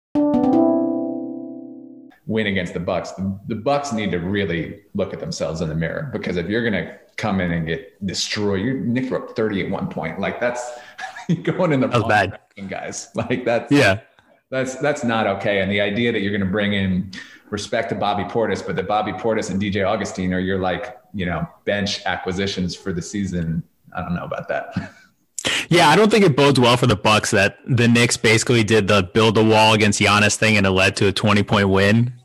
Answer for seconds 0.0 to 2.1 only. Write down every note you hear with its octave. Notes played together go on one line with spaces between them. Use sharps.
D4
B3
C4
E4